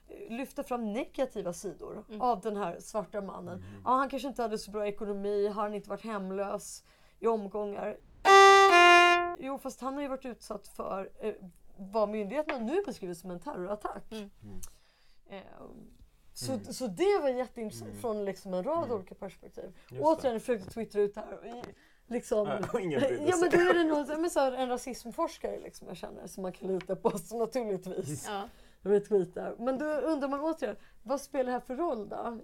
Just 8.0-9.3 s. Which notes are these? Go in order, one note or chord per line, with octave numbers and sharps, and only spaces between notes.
G4
F4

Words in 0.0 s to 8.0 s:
lyfta fram negativa sidor av den här svarta mannen. Ja, han kanske inte hade så bra ekonomi, har han inte varit hemlös i omgångar?